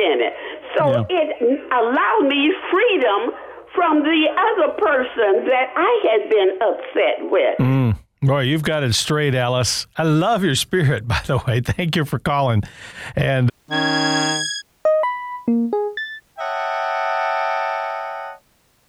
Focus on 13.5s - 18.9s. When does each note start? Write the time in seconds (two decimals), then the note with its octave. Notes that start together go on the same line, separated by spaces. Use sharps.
13.71 D#3 C#4 G#6
14.85 D#5
15.03 B5
15.48 A#3
15.73 G#4
15.97 A6
16.39 C#5 D#5 E5 F#5 G5 A5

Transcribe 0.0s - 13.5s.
in it. So yeah. it allowed me freedom from the other person that I had been upset with. Mm. Boy, you've got it straight, Alice. I love your spirit, by the way. Thank you for calling. And